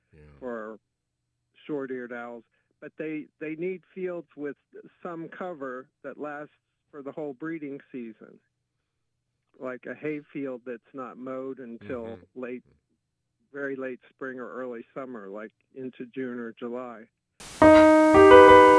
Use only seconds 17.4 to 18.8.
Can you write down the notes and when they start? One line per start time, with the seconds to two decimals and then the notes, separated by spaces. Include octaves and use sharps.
17.62 D#4
18.14 G4
18.31 B4
18.48 B4